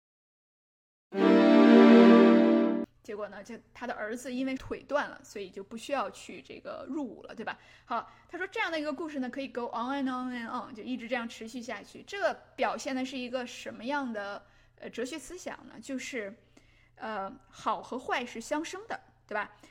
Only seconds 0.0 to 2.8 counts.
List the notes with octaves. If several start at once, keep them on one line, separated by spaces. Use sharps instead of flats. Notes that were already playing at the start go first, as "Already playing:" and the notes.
G3 A#3 D4 E4